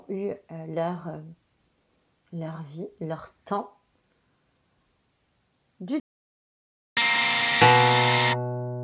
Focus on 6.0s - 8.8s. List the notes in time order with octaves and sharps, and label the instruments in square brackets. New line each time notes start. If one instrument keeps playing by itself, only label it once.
[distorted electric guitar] A#3 C4
[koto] B2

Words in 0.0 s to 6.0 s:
eu euh, euh, leur vie, leur temps, du